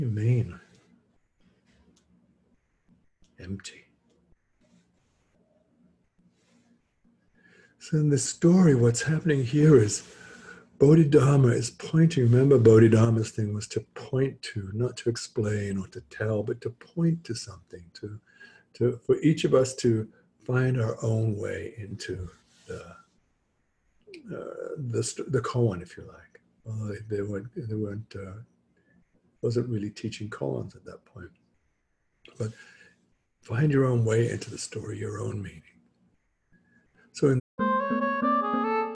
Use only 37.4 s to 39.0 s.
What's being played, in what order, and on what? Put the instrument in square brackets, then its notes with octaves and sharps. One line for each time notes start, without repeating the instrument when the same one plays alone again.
[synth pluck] G#3 A#3 [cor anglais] C5
[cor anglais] C#5
[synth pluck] A3 B3
[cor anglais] C#5
[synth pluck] A#3 C4 [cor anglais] D5
[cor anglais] G#4
[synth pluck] A#3 C4
[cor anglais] A4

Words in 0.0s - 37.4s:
do you mean? Empty. So, in this story, what's happening here is Bodhidharma is pointing. Remember, Bodhidharma's thing was to point to, not to explain or to tell, but to point to something, to, to for each of us to find our own way into the uh, the the koan, if you like. Well, they, weren't they weren't uh, wasn't really teaching koans at that point. But find your own way into the story, your own meaning. So in